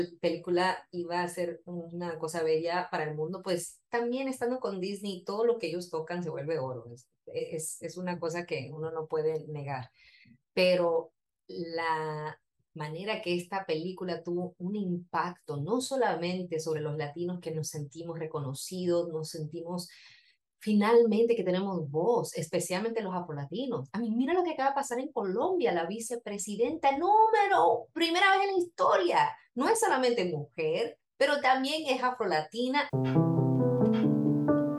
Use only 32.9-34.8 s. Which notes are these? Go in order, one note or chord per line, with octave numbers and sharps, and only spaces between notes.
C3
E3
C3
B3
A3
D3
D3
D4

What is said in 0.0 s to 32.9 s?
película iba a ser una cosa bella para el mundo, pues también estando con Disney, todo lo que ellos tocan se vuelve oro. Es, es, una cosa que uno no puede negar. Pero la manera que esta película tuvo un impacto, no solamente sobre los latinos que nos sentimos reconocidos, nos sentimos finalmente que tenemos voz, especialmente los afrolatinos. A mí, mira lo que acaba de pasar en Colombia, la vicepresidenta número, primera vez en la historia. No es solamente mujer, pero también es afrolatina.